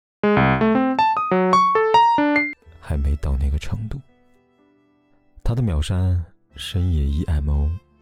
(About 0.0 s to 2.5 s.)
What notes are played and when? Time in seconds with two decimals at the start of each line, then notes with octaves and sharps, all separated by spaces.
0.23 G#3
0.37 C2
0.61 A3
0.75 C4
0.99 A5
1.17 D#6
1.31 F#3
1.53 C#6
1.75 A4
1.94 A#5
2.18 D4
2.36 C7